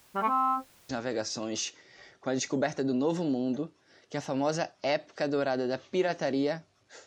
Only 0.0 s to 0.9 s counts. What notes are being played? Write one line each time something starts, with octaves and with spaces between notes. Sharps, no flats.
G3
A3
C4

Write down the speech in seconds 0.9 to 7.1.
navegações, com a descoberta do Novo Mundo, que a famosa época dourada da pirataria